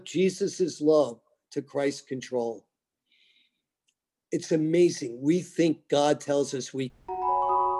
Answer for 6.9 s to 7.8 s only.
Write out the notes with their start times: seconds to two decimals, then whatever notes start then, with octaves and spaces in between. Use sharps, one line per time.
7.08 F#4 F#5 A#5
7.22 G#5 B5
7.29 C#5
7.42 C#6
7.49 F#4 B5 D#6